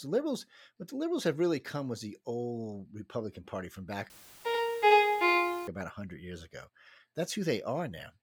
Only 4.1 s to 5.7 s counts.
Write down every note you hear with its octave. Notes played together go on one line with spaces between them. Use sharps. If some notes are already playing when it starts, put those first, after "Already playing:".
A#4
G#4
F4